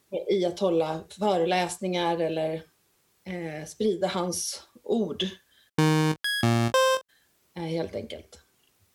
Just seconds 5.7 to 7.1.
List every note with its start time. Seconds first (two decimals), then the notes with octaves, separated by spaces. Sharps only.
5.78 D#3
6.24 G#6
6.43 A#2
6.74 C5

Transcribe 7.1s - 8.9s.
eh, helt enkelt.